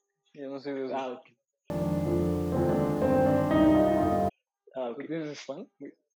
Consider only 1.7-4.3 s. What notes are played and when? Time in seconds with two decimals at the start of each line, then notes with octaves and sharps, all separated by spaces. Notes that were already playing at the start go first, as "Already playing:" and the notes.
Already playing: F2 D#3 G#3 D4
2.04 F2 D3 F3
2.52 D#2 D3 F3 G#3 C4
2.69 D4
3.02 G2 D#3 G#3 C4
3.26 D4
3.51 C2 C3 G3 D#4
3.75 F4
3.92 D#4
3.98 G2 D3 G3 F4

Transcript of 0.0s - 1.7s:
yo no soy de eso. Ah, ok.